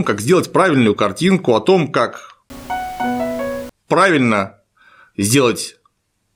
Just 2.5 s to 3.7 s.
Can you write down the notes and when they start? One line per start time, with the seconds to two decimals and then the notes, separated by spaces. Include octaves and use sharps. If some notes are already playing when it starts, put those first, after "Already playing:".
Already playing: B2 C#4
2.70 F#5
3.00 B2 B3 F#5
3.20 E5
3.39 C#5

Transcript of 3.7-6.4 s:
правильно сделать